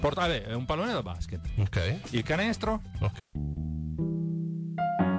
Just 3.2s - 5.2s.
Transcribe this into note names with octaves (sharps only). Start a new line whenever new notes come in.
D2
D#2
E3 G3
F5
F#2 C#4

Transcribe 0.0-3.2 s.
Porto, vabbè, un pallone da basket. Ok, Il canestro ok.